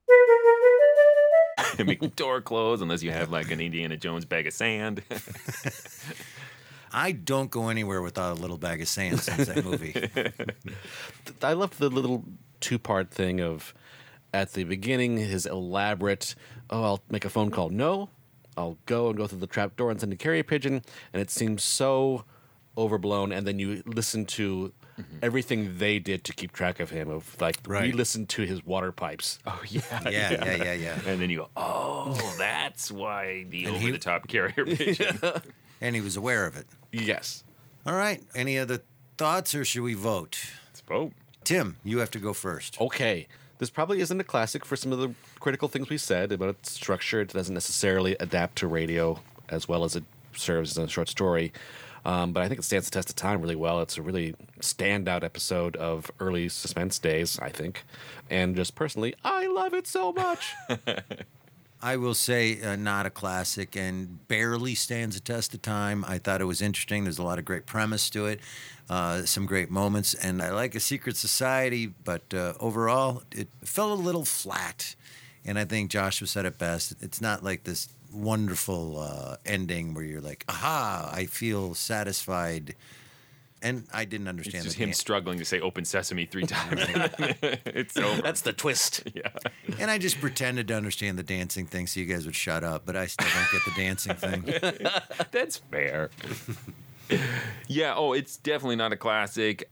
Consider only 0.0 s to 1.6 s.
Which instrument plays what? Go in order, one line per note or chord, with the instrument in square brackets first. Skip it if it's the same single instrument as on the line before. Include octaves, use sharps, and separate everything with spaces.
[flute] B4
A#4
A#4
B4
D5
D5
D5
E5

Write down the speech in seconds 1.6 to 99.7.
and make the door close unless you have like an Indiana Jones bag of sand. I don't go anywhere without a little bag of sand since that movie. I love the little two part thing of at the beginning his elaborate oh I'll make a phone call. No, I'll go and go through the trap door and send a carrier pigeon, and it seems so overblown. And then you listen to mm-hmm. everything they did to keep track of him. Of like we Right. listened to his water pipes. oh yeah, Yeah, yeah, yeah, yeah. And then you go, oh, that's why the And he- over the top carrier pigeon. And he was aware of it. Yes. All right. Any other thoughts, or should we vote? Let's vote. Tim, you have to go first. Okay. This probably isn't a classic for some of the critical things we said about its structure. It doesn't necessarily adapt to radio as well as it serves as a short story. Um, but I think it stands the test of time really well. It's a really standout episode of early suspense days, I think. And just personally, I love it so much. I will say, uh, not a classic and barely stands the test of time. I thought it was interesting. There's a lot of great premise to it, uh, some great moments, and I like A Secret Society, but uh, overall, it fell a little flat. And I think Joshua said it best. It's not like this wonderful uh, ending where you're like, aha, I feel satisfied. And I didn't understand It's just the him struggling to say "Open Sesame" three times. it's over. That's the twist. Yeah. And I just pretended to understand the dancing thing so you guys would shut up, but I still don't get the dancing thing. That's fair. yeah. Oh, it's definitely not a classic.